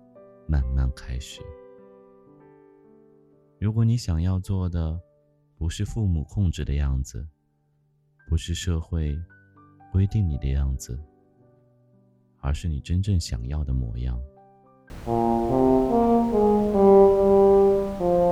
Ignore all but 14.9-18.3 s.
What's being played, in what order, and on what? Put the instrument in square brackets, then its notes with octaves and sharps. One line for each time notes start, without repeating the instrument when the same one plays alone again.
[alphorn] A#2
C3
A#3
G#3
G3
G3
F3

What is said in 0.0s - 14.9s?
慢慢开始。如果你想要做的不是父母控制的样子，不是社会规定你的样子，而是你真正想要的模样，